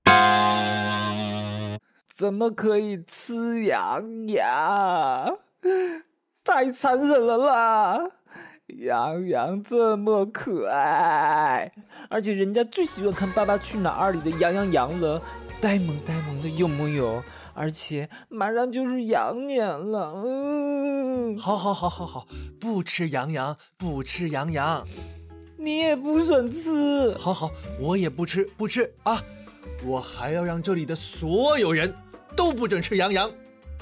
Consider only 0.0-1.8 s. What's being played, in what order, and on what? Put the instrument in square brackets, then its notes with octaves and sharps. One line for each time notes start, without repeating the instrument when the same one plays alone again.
[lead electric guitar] G#2 [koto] F4 G#4 [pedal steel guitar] C5 G#5 [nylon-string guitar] F#5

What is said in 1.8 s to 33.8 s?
怎么可以吃羊羊？太残忍了啦！羊羊这么可爱，而且人家最喜欢看《爸爸去哪儿》里的羊羊羊了，呆萌呆萌的，有木有？而且马上就是羊年了，嗯，好好好好好，不吃羊羊，不吃羊羊。你也不准吃，好好，我也不吃，不吃啊！我还要让这里的所有人都不准吃羊羊。